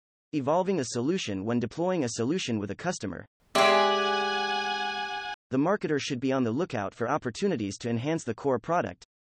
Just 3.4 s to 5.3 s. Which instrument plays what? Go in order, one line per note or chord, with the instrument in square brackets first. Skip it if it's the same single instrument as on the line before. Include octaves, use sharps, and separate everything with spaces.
[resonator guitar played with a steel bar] G#3 D5 E5 [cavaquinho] G4 G#4 [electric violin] F#5 G#5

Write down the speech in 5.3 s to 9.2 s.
the marketer should be on the lookout for opportunities to enhance the core product,